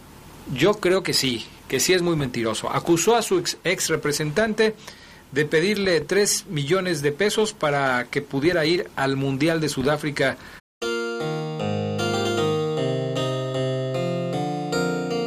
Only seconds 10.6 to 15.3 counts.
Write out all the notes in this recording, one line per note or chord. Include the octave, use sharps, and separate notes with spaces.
A#3 F4
D#3
G#2
A#3 F4
G4
F4
D#3 D#4
C3
C3 D#4
C3
F3
D3
F2 A#4
A#3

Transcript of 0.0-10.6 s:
Yo creo que sí, que sí es muy mentiroso. Acusó a su ex, ex representante de pedirle 3 millones de pesos para que pudiera ir al Mundial de Sudáfrica